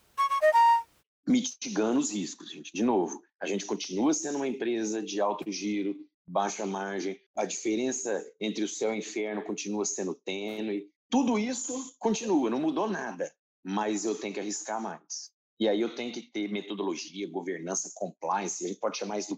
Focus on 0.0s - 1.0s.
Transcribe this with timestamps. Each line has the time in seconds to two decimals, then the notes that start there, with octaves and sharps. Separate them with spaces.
0.18 C#6
0.30 C#6
0.42 D#5
0.53 A#5